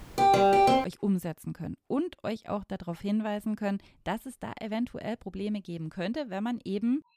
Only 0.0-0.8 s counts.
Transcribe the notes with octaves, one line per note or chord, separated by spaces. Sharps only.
G4
G3
G4
C4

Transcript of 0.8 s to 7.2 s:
euch umsetzen können und euch auch darauf hinweisen können, dass es da eventuell Probleme geben könnte, wenn man eben